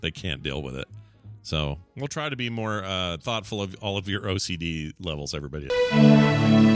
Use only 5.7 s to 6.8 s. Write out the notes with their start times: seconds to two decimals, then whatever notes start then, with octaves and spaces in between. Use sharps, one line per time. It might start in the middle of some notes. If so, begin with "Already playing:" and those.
Already playing: B4
5.89 D3 A3 E5
6.28 A2 A3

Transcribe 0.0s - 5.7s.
They can't deal with it. So we'll try to be more uh, thoughtful of all of your OCD levels, everybody